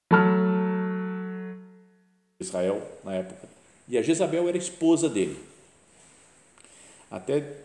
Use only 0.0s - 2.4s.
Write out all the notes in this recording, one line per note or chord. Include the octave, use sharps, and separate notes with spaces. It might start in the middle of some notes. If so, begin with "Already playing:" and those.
F#3 A3 A5 F6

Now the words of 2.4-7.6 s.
Israel na época, e a Jezabel era a esposa dele. Até